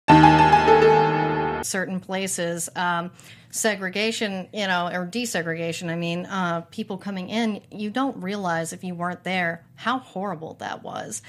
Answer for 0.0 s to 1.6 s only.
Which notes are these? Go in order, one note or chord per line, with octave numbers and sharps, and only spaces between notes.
D#2 D#3 A5
G#5
A5
G#5
A4
A4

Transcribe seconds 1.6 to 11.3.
certain places. Um, segregation, you know, or desegregation, I mean, uh, people coming in, you don't realize if you weren't there how horrible that was.